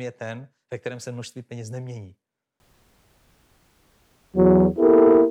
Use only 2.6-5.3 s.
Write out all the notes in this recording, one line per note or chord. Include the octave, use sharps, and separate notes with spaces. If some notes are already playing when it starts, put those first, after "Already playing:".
E2 F#3
A#3 B3 E4 G4 A4 A#4